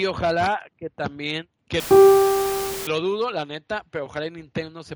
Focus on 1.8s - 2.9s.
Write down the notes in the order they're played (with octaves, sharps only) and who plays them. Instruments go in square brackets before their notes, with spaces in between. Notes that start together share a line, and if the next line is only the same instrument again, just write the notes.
[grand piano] G4